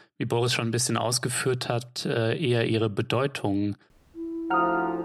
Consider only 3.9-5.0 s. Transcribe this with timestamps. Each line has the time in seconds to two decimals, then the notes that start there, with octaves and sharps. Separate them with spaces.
4.14 E4
4.50 D2 F3 F#5 A#5 D#6 F6